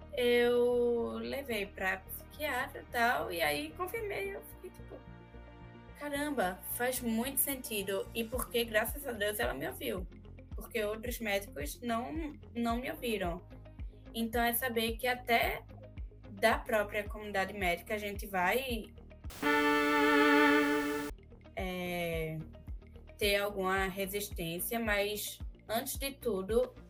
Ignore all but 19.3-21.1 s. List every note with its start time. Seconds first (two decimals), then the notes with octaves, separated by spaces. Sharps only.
19.43 D4 A4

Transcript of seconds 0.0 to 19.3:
eu levei para psiquiatra e tal, e aí confirmei, eu fiquei tipo, caramba, faz muito sentido. E porque, graças a Deus, ela me ouviu. Porque outros médicos não, não me ouviram. Então é saber que até da própria comunidade médica a gente vai